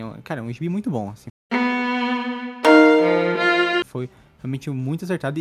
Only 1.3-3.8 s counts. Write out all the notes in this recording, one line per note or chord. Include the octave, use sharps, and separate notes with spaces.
B3
D#3 F5
F3
F4